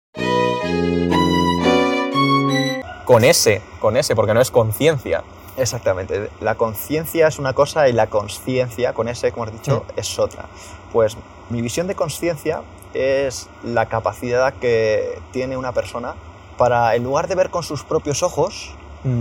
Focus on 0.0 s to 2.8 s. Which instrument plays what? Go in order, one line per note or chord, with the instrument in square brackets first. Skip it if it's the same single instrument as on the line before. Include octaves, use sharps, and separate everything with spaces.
[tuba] B1 [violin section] B4 D#5
[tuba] F2 [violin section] G#4
[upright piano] D#3 [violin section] B5
[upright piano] B3 C#4 F#4 [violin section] B4 D5
[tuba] C#3 [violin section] C#6
[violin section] C4 B6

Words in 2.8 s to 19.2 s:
Con ese, con ese, porque no es conciencia. Exactamente. La conciencia es una cosa y la conciencia, con ese, como has dicho, es otra. Pues mi visión de conciencia es la capacidad que tiene una persona para, en lugar de ver con sus propios ojos,